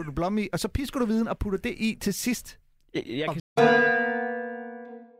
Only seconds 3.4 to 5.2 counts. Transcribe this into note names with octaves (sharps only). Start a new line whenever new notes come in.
A#3 B3